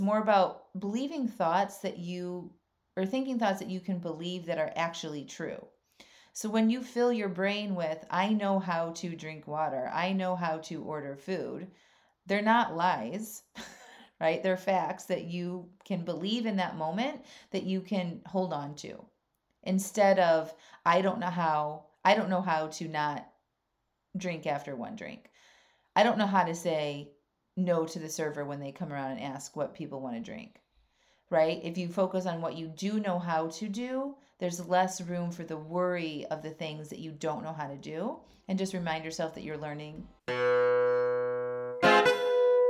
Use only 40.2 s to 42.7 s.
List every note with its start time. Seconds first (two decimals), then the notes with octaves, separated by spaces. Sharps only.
40.28 B2
41.83 G#3 C4 F4
42.05 B4